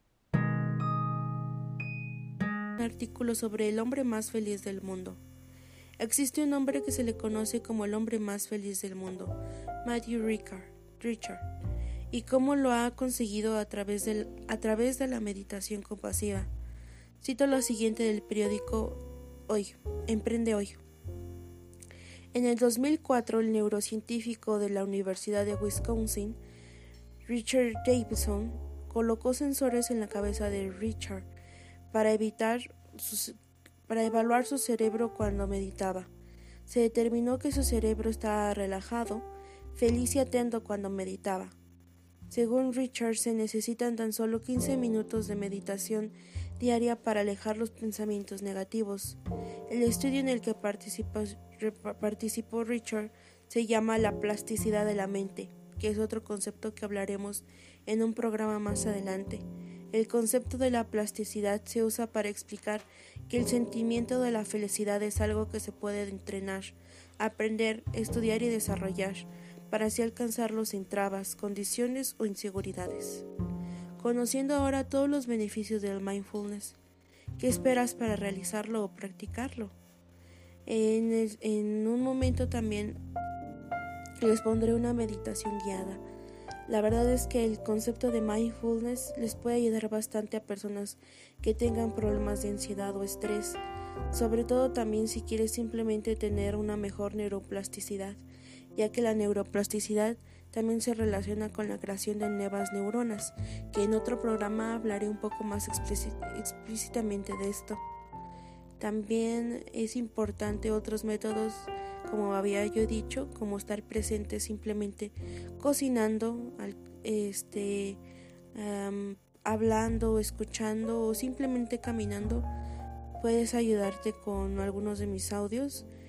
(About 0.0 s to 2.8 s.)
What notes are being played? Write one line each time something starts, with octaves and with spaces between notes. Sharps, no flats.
B2 D#3 G#3
D#6
D#7
G#3